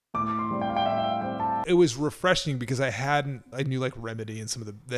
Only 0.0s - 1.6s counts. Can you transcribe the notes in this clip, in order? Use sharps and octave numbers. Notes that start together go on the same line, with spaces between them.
A2 D6
C6
G3 C4
G5
F5
G5
A2 E5
E5
F5
G3 C4 G5
A5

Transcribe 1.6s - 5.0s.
It was refreshing because I hadn't, I knew like Remedy and some of the, the